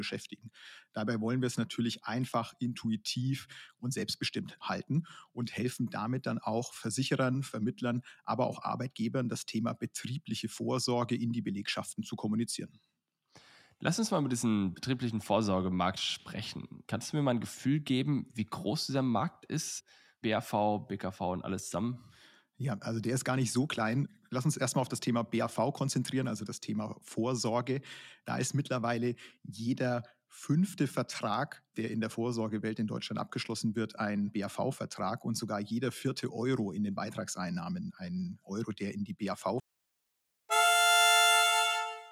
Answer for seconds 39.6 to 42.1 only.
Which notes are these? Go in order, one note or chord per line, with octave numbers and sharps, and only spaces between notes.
A4 F5